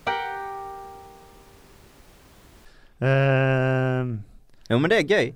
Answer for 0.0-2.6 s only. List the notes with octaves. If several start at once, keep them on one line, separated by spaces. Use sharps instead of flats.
G4 A#4 F#5 G5